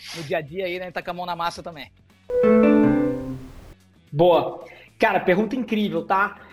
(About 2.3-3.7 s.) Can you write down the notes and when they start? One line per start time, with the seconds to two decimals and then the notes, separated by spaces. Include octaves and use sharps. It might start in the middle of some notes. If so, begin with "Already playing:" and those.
Already playing: B4
2.43 A3
2.63 D4
2.83 C3